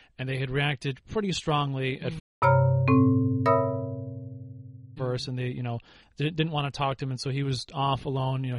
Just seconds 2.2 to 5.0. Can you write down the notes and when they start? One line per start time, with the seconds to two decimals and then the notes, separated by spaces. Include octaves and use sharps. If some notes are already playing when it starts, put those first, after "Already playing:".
2.42 G2 C3 C#5 A#5 F6
2.88 A2 C4
3.46 A#4 C#5 E5 B5 D#6 E6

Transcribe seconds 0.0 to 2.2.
and they had reacted pretty strongly at mm.